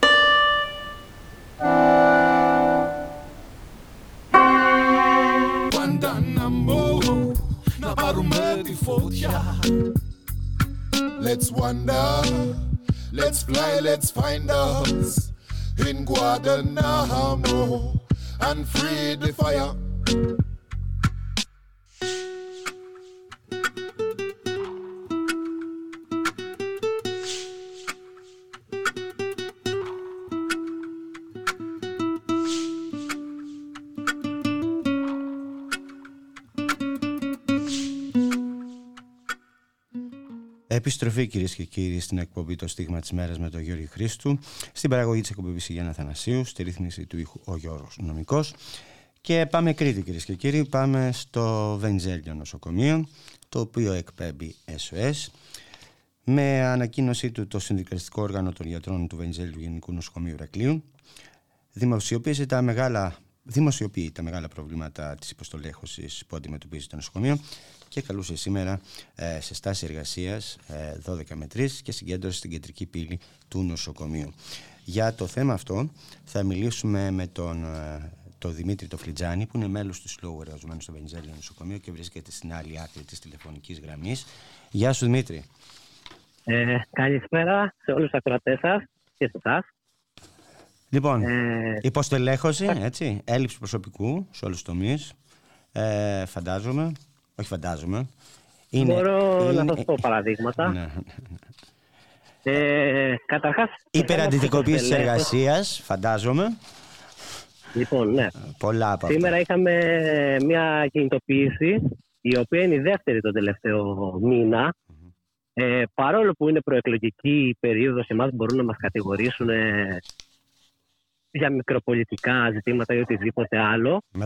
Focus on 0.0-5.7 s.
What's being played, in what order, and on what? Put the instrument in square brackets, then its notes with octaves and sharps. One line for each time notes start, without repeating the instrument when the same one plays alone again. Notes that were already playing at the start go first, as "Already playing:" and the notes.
[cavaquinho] D5
[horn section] E3 C4 D4 D5 F#5
[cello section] C4 [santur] F#4 C5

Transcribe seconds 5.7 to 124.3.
Κουαντάναμο Να πάρουμε τη φωτιά Let's wander, let's fly, let's find us in Guantanamo and free the fire. Επιστροφή κυρίες και κύριοι στην εκπομπή Το Στίγμα της Μέρας με τον Γιώργη Χρήστου. Στην παραγωγή της εκπομπής Γιάννα Θανασίου, στη ρύθμιση του ήχου ο Γιώργος Νομικός. Και πάμε Κρήτη κυρίες και κύριοι. Πάμε στο Βενζέλιο νοσοκομείο, το οποίο εκπέμπει SOS. Με ανακοίνωσή του το συνδικαλιστικό όργανο των γιατρών του Βενζέλιου Γενικού Νοσοκομείου Ρεκλείου, δημοσιοποίησε τα μεγάλα δημοσιοποιεί τα μεγάλα προβλήματα της υποστολέχωσης που αντιμετωπίζει το νοσοκομείο και καλούσε σήμερα ε, σε στάση εργασίας ε, 12 με 3 και συγκέντρωση στην κεντρική πύλη του νοσοκομείου. Για το θέμα αυτό θα μιλήσουμε με τον ε, το Δημήτρη το Φλιτζάνη που είναι μέλος του Συλλόγου Εργαζομένου στο Βενιζέλιο Νοσοκομείο και βρίσκεται στην άλλη άκρη της τηλεφωνικής γραμμής. Γεια σου Δημήτρη. Ε, καλησπέρα σε όλους τους ακροατές σας και σε εσάς. Λοιπόν, ε, υποστελέχωση, έτσι, έλλειψη προσωπικού σε όλους τους τομείς, ε, φαντάζομαι, όχι φαντάζομαι. Είναι, Μπορώ είναι, να σας πω παραδείγματα. Ναι. Ε, καταρχάς... Υπεραντιτικοποίηση της εργασίας, φαντάζομαι. Λοιπόν, ναι. Πολλά από Σήμερα είχαμε μια κινητοποίηση, η οποία είναι η δεύτερη τον τελευταίο μήνα. Ε, παρόλο που είναι προεκλογική περίοδος, εμάς μπορούν να μας κατηγορήσουν ε, για μικροπολιτικά ζητήματα ή οτιδήποτε άλλο. Μα